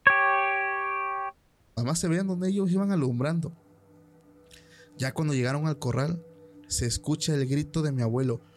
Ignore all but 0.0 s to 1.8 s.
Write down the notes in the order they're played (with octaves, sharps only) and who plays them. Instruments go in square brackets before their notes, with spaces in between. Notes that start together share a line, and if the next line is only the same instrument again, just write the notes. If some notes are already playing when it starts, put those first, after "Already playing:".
[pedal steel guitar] G4 C#5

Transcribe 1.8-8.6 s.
Además se veían donde ellos iban alumbrando. Ya cuando llegaron al corral, se escucha el grito de mi abuelo.